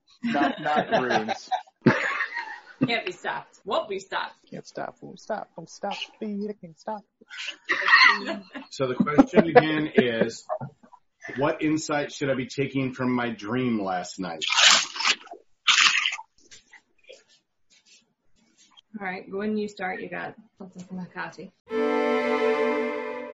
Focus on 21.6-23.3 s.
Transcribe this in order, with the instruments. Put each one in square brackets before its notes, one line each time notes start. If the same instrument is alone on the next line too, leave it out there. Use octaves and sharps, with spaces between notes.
[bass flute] B3 [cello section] D4 B4 C5 [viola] A4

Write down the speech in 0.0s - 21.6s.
not not runes. Can't be stopped. Won't be stopped. Can't stop, won't stop, won't stop, beat, I can't stop. So the question again is, what insight should I be taking from my dream last night? All right, when you start, you got something from Hecate.